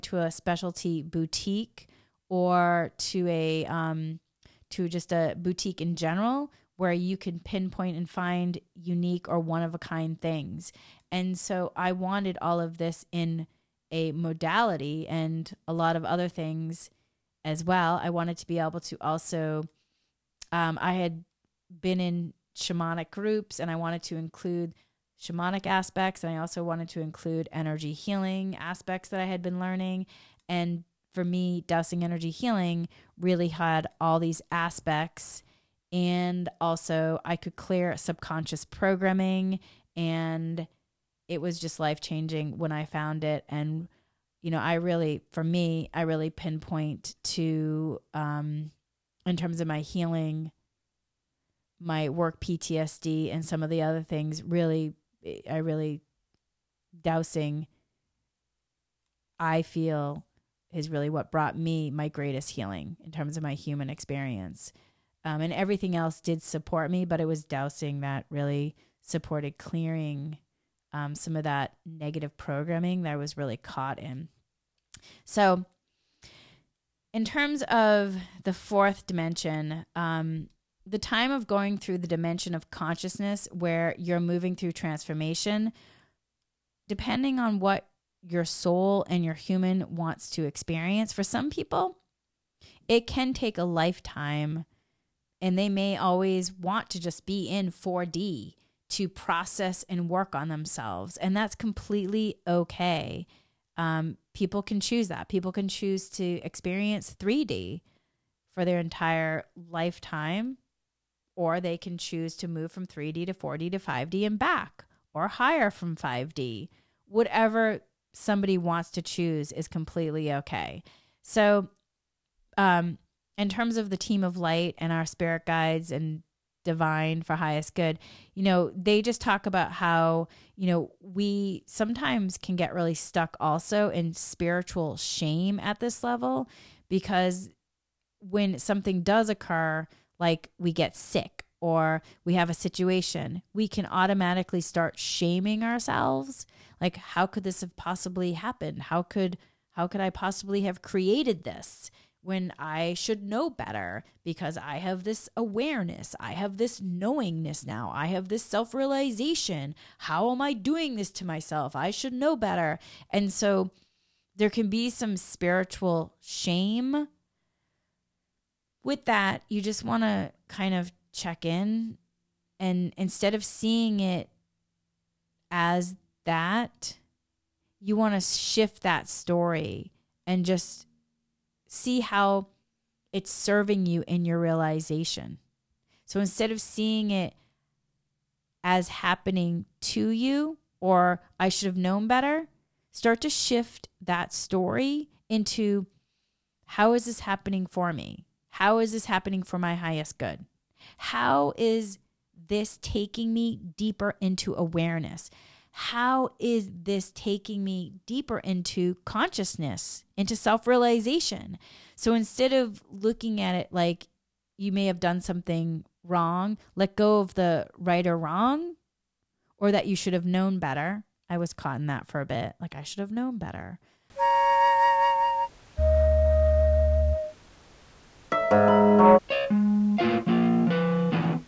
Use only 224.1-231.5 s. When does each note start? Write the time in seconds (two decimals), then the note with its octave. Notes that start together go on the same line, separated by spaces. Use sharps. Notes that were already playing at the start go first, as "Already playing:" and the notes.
224.18 C#5 A#5
225.78 D2 D#5
228.32 E5
228.51 G#2
228.68 B5
228.99 F#3
229.30 C#5 D#5
229.50 G#3
229.98 A2 A#3 F4 B4 F5
230.27 F3 A#3 F4
230.67 F3 B4
231.12 D3 E3 F3 B3